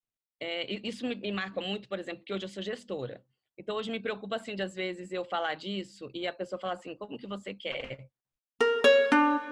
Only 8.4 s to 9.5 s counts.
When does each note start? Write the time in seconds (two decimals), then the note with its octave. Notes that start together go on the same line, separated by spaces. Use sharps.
8.60 A#4
8.84 C#5
9.12 D4